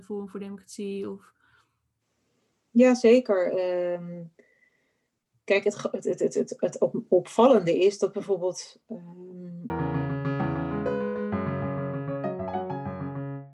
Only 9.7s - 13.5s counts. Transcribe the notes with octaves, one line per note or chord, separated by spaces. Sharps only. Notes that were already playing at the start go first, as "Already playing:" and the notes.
Already playing: E2 A#4
C#3
C#3
C#3
C#3
E2
C#3
G#3
G#3 B4
G#3
G#3
F#2
C#3
F#2
C#3
C#3
C#3 C#5
F#3 D#5
F#2 E5
G#5
F#3 F#5
C#3 G#5
F#2
C#3
C#3